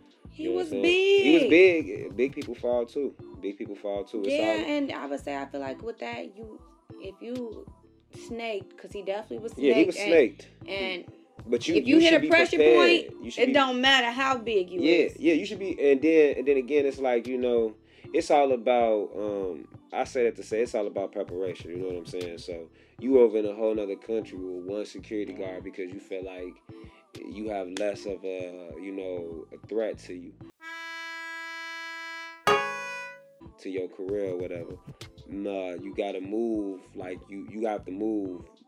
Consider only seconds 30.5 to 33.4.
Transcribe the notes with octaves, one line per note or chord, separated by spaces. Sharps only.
E4
G#4 B4 C#5